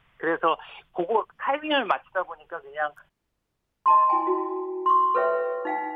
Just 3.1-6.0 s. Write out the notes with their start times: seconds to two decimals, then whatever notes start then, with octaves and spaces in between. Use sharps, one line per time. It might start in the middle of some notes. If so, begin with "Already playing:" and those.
3.86 D#5 A5 C6
4.10 E4 G5 G#5
4.27 F#4
4.86 C6 C#6
5.15 A4 B4 C#5 E5 G5
5.65 D#4 F5 G5